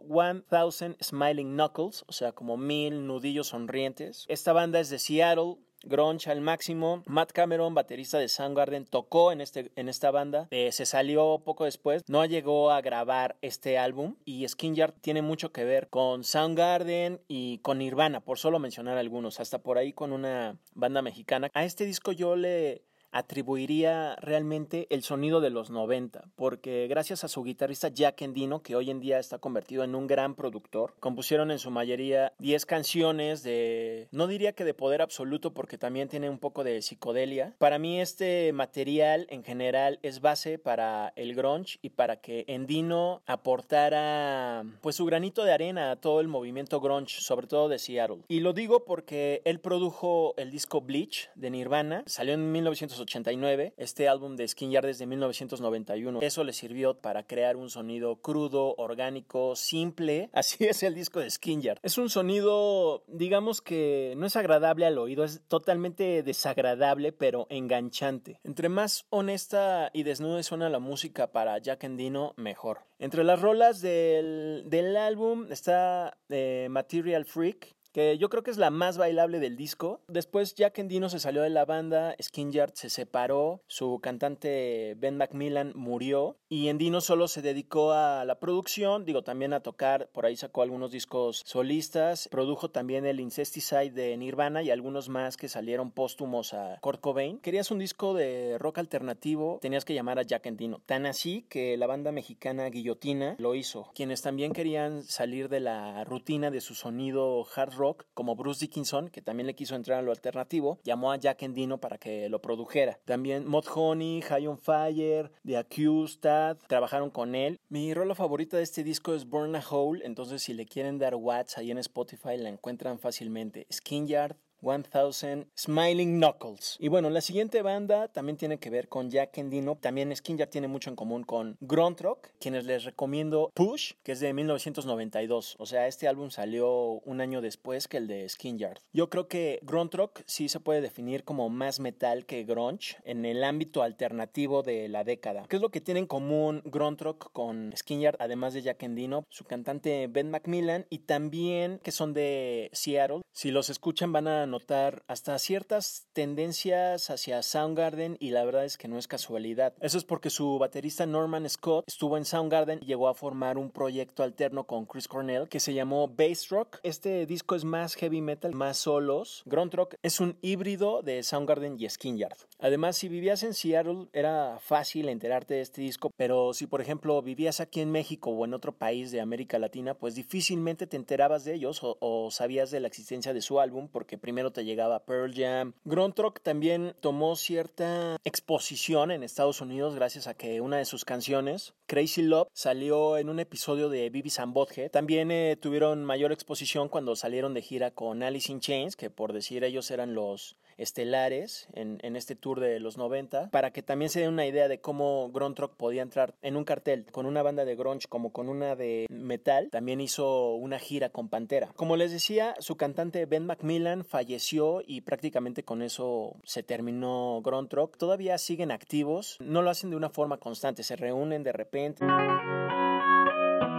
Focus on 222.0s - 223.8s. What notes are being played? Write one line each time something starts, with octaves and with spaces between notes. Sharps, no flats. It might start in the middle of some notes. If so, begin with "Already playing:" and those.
Already playing: C#3 F#3 C#4
F#4
G#4
F#4
A#4
F#3 C#4 B4
C#5
C#5
D#5
E3 B3